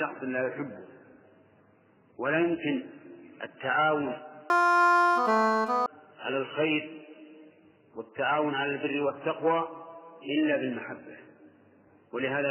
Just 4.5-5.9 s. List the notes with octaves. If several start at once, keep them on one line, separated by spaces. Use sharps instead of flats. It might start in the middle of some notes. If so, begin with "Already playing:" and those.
Already playing: F4
B3
A3
B3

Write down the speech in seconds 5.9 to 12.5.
على الخير والتعاون على البر والتقوى إلا بالمحبة. ولهذا